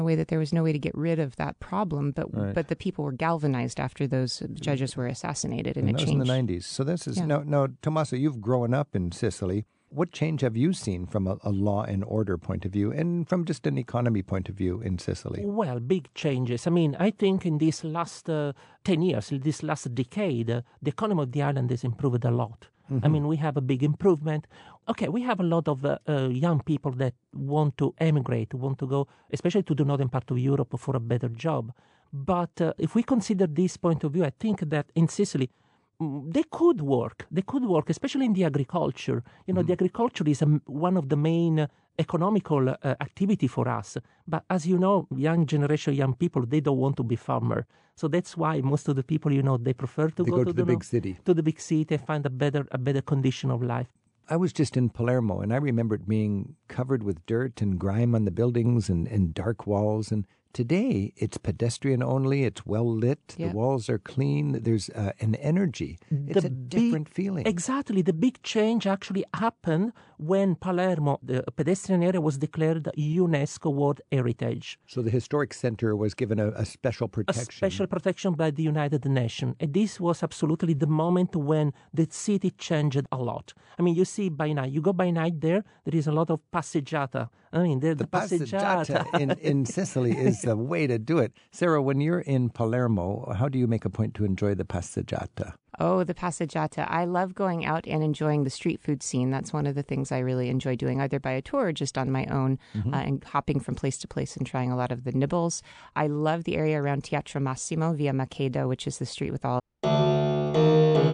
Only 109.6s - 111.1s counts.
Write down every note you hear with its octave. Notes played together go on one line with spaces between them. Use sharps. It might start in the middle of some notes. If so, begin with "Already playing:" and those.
D2
D#2
C#2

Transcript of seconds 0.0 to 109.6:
way that there was no way to get rid of that problem, but Right. but the people were galvanized after those judges were assassinated, and, and it that was in the '90s. So this is Yeah. no now, Tommaso, you've grown up in Sicily. What change have you seen from a, a law and order point of view, and from just an economy point of view in Sicily? Well, big changes. I mean, I think in these last uh, 10 years, in this last decade, uh, the economy of the island has improved a lot. I mean, we have a big improvement. Okay, we have a lot of uh, uh, young people that want to emigrate, want to go, especially to the northern part of Europe for a better job. But uh, if we consider this point of view, I think that in Sicily, mm, they could work. They could work, especially in the agriculture. You know, the agriculture is um, one of the main uh, economical uh, activity for us. But as you know, young generation, young people, they don't want to be farmer. So that's why most of the people, you know, they prefer to They go, go to the you big know, city. to the big city and find a better, a better condition of life. I was just in Palermo, and I remember it being covered with dirt and grime on the buildings and, and dark walls. And today, it's pedestrian only. It's well lit. Yeah. The walls are clean. There's uh, an energy. It's The a different feeling. Exactly. The big change actually happened when Palermo, the pedestrian area, was declared UNESCO World Heritage. So the historic center was given a, a special A protection. special protection by the United Nations. And this was absolutely the moment when the city changed a lot. I mean, you see by night, you go by night there, there is a lot of passeggiata. I mean, the, the, Passeggiata in, in Sicily is the way to do it. Sarah, when you're in Palermo, how do you make a point to enjoy the passeggiata? Oh, the passeggiata. I love going out and enjoying the street food scene. That's one of the things I really enjoy doing, either by a tour or just on my own, uh, and hopping from place to place and trying a lot of the nibbles. I love the area around Teatro Massimo, via Maqueda, which is the street with all